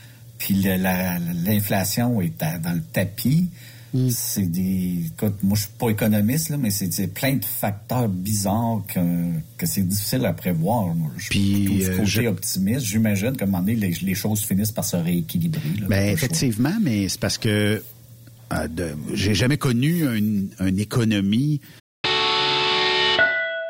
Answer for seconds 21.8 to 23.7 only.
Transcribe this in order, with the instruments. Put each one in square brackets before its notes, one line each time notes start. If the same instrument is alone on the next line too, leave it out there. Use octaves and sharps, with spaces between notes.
[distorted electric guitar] F#4 A4
[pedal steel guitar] E5 F#6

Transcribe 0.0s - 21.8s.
puis l'inflation est dans le tapis. Mm. C'est des. Écoute, moi, je suis pas économiste, là, mais c'est plein de facteurs bizarres que, que c'est difficile à prévoir. je suis euh, côté optimiste. J'imagine qu'à un moment donné, les, choses finissent par se rééquilibrer. ben, effectivement, mais c'est parce que euh, j'ai jamais connu une, économie,